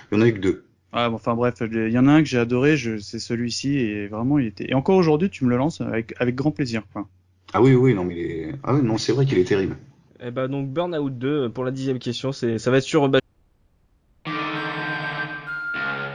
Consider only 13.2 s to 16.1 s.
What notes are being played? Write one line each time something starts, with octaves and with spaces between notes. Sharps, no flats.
D3 D#3 D6
G6
F6
C#2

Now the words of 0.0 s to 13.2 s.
Il y en a eu que deux. Ah, enfin bref, il y en a un que j'ai adoré, c'est celui-ci et vraiment il était. Et encore aujourd'hui, tu me le lances avec avec grand plaisir. Quoi. Ah oui oui non mais ah oui, non c'est vrai qu'il est terrible. Eh ben donc Burnout 2 pour la dixième question, c'est ça va être sur bah,